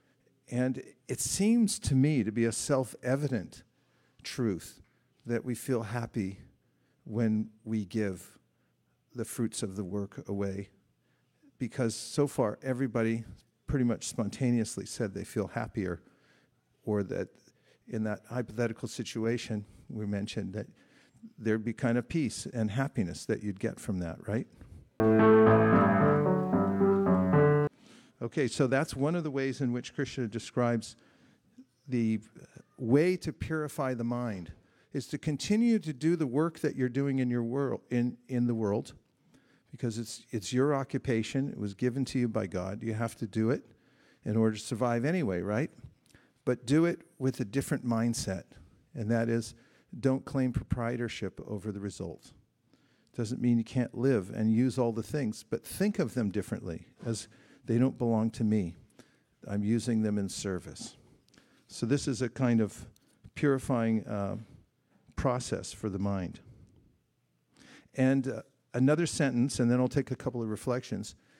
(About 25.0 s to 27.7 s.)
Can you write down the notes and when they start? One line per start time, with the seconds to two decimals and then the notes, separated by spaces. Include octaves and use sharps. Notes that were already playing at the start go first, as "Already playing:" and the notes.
Already playing: A2
25.19 A3
25.46 A1
25.73 G2
26.00 D3
26.26 F#3
26.53 G2
26.80 G3
27.06 F#2
27.33 D3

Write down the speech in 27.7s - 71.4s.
Okay, so that's one of the ways in which Krishna describes the way to purify the mind is to continue to do the work that you're doing in your world in, in the world because it's it's your occupation. It was given to you by God. You have to do it in order to survive anyway right? But do it with a different mindset and that is don't claim proprietorship over the result doesn't mean you can't live and use all the things but think of them differently as they don't belong to me I'm using them in service so this is a kind of purifying uh, process for the mind. And uh, another sentence, and then I'll take a couple of reflections,